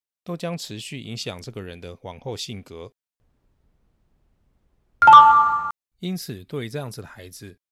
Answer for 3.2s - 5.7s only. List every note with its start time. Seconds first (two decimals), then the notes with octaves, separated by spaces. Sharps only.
5.02 F6
5.07 A5
5.13 D6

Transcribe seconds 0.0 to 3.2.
都将持续影响这个人的往后性格。